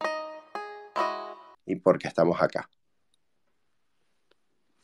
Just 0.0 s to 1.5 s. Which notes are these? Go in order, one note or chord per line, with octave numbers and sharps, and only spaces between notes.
D#4 D#5
G#4
G#3 E4 F#4 D#5